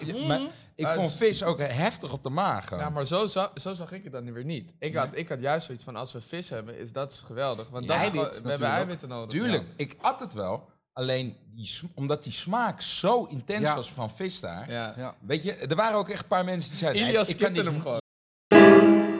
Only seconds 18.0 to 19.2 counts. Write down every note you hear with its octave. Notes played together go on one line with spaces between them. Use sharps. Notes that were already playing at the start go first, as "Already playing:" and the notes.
G3 G#3 E4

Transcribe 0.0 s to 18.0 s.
Ik, mijn- ik vond is- vis ook heftig op de maag. Ja, maar zo, zo zag ik het dan weer niet. Ik had, ik had juist zoiets van, als we vis hebben, is dat geweldig. Want dat we hebben eiwitten nodig. Tuurlijk, ik at het wel. Alleen, die, omdat die smaak zo intens Ja. was van vis daar. Ja. Ja. Weet je, er waren ook echt een paar mensen die zeiden... Ilias nee, ik kan skipte niet- hem gewoon.